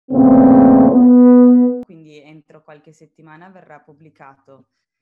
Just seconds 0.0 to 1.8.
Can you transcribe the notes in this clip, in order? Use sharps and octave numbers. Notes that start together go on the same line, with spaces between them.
F2 A#2 C#3 A3 B3 C4
B3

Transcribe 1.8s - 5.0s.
quindi entro qualche settimana verrà pubblicato.